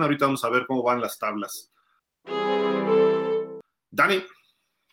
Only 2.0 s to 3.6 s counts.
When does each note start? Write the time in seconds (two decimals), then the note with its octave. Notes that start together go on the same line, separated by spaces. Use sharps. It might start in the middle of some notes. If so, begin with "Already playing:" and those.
2.29 E3 G3 C4 G#4
2.87 A4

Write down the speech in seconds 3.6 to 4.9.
Dani.